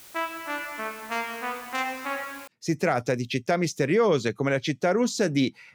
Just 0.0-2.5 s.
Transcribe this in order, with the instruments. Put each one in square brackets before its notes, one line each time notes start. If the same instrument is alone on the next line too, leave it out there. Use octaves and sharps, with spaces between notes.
[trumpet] E4
D4
A3
A#3
B3
C4
C#4